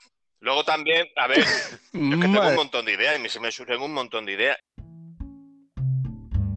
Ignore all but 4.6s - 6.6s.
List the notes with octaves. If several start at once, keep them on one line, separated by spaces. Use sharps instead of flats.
E3
C#4
C3
D1 D4
D2 G2